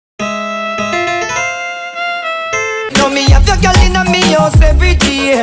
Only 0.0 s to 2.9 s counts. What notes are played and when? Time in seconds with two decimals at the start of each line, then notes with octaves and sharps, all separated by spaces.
0.20 G#3 E5
0.78 G#3
0.93 F4
1.07 F4
1.22 A4
1.29 B4
1.36 C5 F5
1.95 F5
2.24 E5
2.53 A4 C5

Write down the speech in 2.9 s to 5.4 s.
Now me have your girl in me house every day.